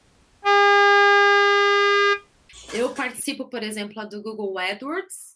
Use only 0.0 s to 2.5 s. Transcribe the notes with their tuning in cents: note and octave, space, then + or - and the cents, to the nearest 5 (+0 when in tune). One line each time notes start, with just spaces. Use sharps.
G#4 -45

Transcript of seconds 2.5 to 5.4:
Eu participo, por exemplo, do Google AdWords.